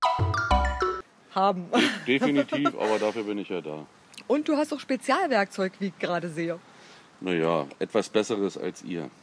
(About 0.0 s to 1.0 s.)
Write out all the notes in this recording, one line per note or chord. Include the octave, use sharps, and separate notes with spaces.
E5 F#5 A#5 B5 D#6
F#2 A2
D6 F6
C2 D5 F#5 B5
A6
F#4 E6